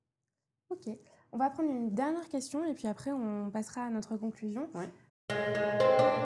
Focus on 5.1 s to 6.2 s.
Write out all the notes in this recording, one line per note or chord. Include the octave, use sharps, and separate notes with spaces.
G#3
G#3
C4
D4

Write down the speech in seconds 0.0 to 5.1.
Ok. On va prendre une dernière question et puis après on passera à notre conclusion. Ouais.